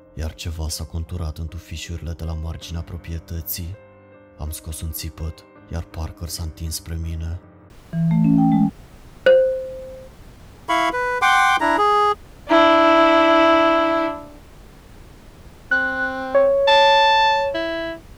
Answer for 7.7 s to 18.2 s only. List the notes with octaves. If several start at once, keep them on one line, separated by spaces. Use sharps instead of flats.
E3
A3
C#4
G5
G#3
C5
E4 F5 B5 C#6
B4
F#5 G5 C6 D6
D4 E4 A#5
G#4
D4 E4
C4 F#6
C#5
A5
E4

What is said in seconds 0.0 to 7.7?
iar ceva s-a conturat în tufișurile de la marginea proprietății. Am scos un țipăt, iar Parker s-a întins spre mine.